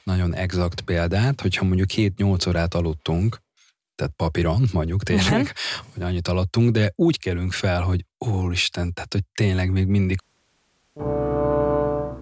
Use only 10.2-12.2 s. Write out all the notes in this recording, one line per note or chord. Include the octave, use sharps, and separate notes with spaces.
C2 B2 D3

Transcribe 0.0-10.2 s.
nagyon exakt példát, hogyha mondjuk 7-8 órát aludtunk, tehát papíron, mondjuk tényleg, uh-huh. hogy annyit alattunk, de úgy kelünk fel, hogy úristen, tehát hogy tényleg még mindig